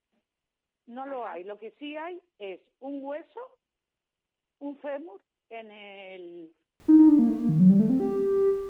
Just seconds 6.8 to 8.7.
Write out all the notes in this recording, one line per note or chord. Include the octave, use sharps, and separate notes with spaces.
D#4
D#4
D4
A#3
A3
A#3
D#3
F#3
G3
A3
C4
G4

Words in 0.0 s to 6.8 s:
No lo hay. Lo que sí hay es un hueso, un fémur en el...